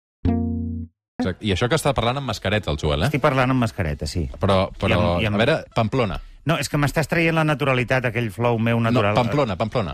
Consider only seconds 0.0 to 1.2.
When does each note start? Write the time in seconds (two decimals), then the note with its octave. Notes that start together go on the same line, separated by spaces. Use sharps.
0.25 F2 A#3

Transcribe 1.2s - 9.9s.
Exacte. I això que està parlant amb mascareta, el Joel, eh? estic parlant amb mascareta, sí. Però, però I amb- i amb- a veure, Pamplona. No, és que m'estàs traient la naturalitat, aquell flow meu natural. No, Pamplona, Pamplona.